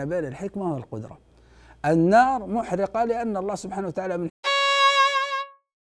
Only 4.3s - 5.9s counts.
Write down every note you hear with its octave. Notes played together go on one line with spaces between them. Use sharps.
C#5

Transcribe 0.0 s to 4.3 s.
بين الحكمة والقدرة. النار محرقة لأن الله سبحانه وتعالى من